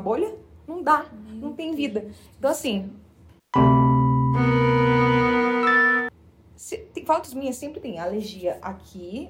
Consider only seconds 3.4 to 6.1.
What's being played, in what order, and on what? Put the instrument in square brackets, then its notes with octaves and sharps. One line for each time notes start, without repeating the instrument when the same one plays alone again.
[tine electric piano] D2 C3 B5
[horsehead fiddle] B3 A#4
[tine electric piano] E6 A6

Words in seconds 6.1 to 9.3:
se, tem, fotos minhas sempre tem alergia aqui,